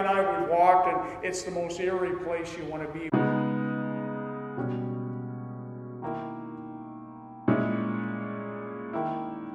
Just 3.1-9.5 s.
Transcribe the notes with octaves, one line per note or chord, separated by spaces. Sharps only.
C#3 G#3 B3 D#4
B2 G3 C#4
D#3 A#3 E4
A#2 G#3 C#4 E4
D#3 A#3 E4